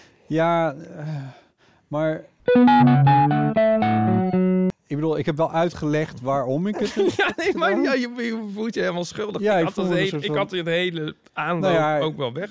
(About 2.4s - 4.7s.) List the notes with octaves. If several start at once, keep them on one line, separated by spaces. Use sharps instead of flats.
B4
B3
G#5
C#3
F#5
D3 G#5
A3 F#5
A3 E5
A2 F#5
F#3
F#3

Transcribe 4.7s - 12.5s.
ik bedoel, ik heb wel uitgelegd waarom ik het... Ja, nee, maar ja, je, je voelt je helemaal schuldig. Ja, ik, had het hele, ik had het hele aanloop Nou ja, ook wel weg